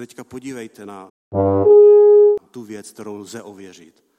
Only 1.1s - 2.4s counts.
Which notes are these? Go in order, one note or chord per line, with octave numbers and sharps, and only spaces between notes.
G2
G#4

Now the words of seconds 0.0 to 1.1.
teďka podívejte na